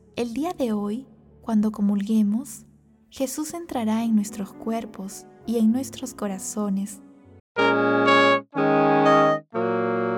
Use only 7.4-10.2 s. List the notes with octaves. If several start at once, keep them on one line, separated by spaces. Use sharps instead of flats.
A#2 G#3 C#4 A#4
C#5
D#3 G#3 C#4
D#5
A#2 F#3 A#3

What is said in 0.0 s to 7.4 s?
el día de hoy, cuando comulguemos, Jesús entrará en nuestros cuerpos y en nuestros corazones.